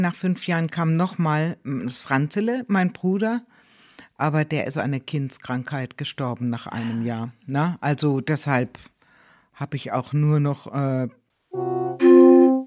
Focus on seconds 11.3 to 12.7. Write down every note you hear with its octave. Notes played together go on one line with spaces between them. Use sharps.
C3 F4 F#4
C4 F4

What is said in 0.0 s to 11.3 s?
Nach fünf Jahren kam nochmal das Franzele, mein Bruder. Aber der ist an einer Kindskrankheit gestorben nach einem Jahr. Na, also deshalb habe ich auch nur noch, äh,